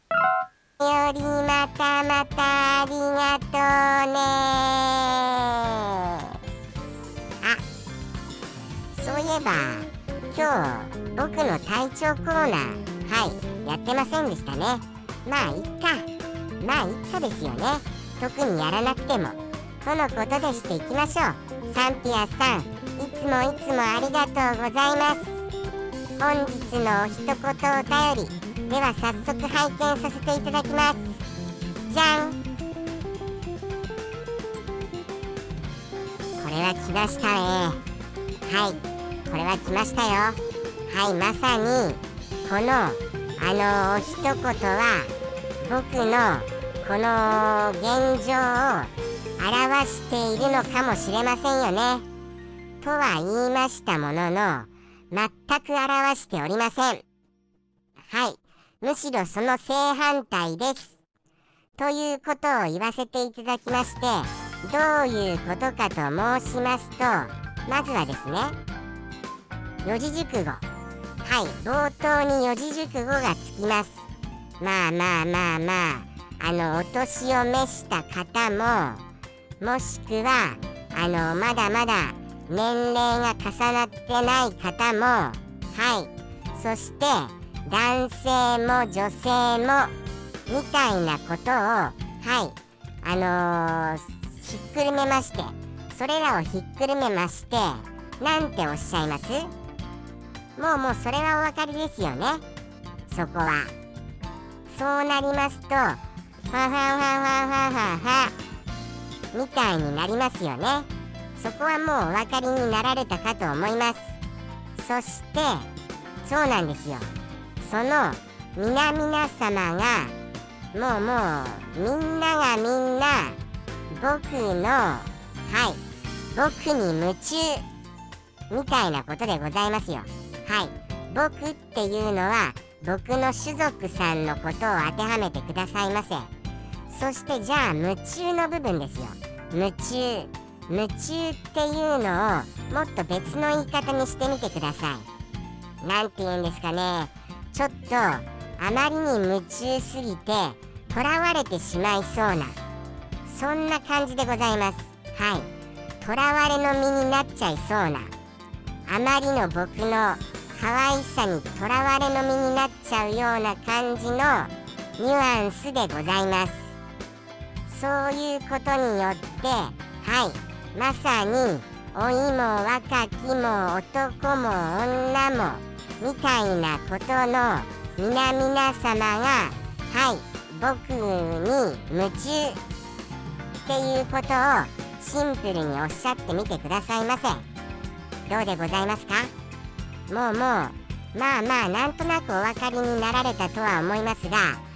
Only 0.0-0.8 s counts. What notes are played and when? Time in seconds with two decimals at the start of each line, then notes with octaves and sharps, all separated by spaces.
0.11 E5
0.14 F6
0.17 E6
0.21 C6
0.24 F#5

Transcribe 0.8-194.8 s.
りまたまたありがとうね。あそういえば今日僕の体調コーナーはいやってませんでしたね。まあいっか。まあいっかですよね。特にやらなくても。とのことでしていきましょう。サンピアさんいつもいつもありがとうございます。本日のお一言お便りでは早速拝見させていただきます。じゃん。これは来ましたね。はい。これは来ましたよ。はいまさにこのあの一言は僕のこの現状を表しているのかもしれませんよね。とは言いましたものの全く表しておりません。はい。むしろその正反対です。ということを言わせていただきまして、どういうことかと申しますと、まずはですね、四字熟語。はい冒頭に四字熟語がつきますまあまあまあまああのお年を召した方ももしくはあのまだまだ年齢が重なってない方もはい。そして男性も女性もみたいなことをはい。あのー、ひっくるめましてそれらをひっくるめましてなんておっしゃいます？もうもうそれはお分かりですよね。そこは。そうなりますとファファファファファファファみたいになりますよね。そこはもうお分かりになられたかと思います。そしてそうなんですよ。その皆々様がもうもうみんながみんな僕のはい僕に夢中みたいなことでございますよ。はい僕っていうのは僕の種族さんのことを当てはめてくださいませ。そしてじゃあ夢中の部分ですよ。夢中夢中っていうのをもっと別の言い方にしてみてください。何て言うんですかね。ちょっとあまりに夢中すぎて囚われてしまいそうなそんな感じでございます。はい。囚われの身になっちゃいそうなあまりの僕の可愛さにとらわれの身になっちゃうような感じのニュアンスでございます。そういうことによってはい。まさに老いも若きも男も女もみたいなことの皆々様がはい。僕に夢中っていうことをシンプルにおっしゃってみてくださいませどうでございますか？もうもうまあまあなんとなくお分かりになられたとは思いますが